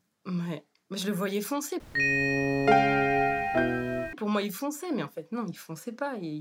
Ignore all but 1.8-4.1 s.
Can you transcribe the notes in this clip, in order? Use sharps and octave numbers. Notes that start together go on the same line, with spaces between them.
C#3 A#6 D#7
G#3 F5 G5
B2 E4 G6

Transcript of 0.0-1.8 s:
Ouais je le voyais foncer.